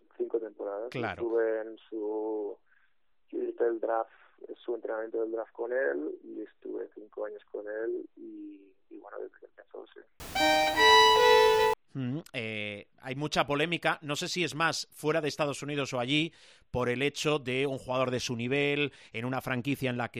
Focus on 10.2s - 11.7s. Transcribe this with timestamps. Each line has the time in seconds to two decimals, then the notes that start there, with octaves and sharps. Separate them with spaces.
10.36 D#4 G5
10.76 A4 B5
11.18 A4 B4